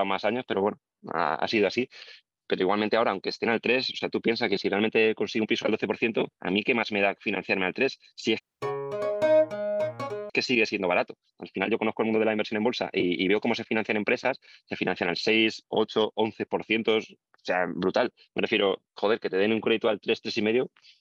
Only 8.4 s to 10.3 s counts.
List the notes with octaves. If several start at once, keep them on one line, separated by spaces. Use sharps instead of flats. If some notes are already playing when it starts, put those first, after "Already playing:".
C#3 F#4
G#3
C#4
A#2 D#4
G#3
A#2 D#4
C#4
G#3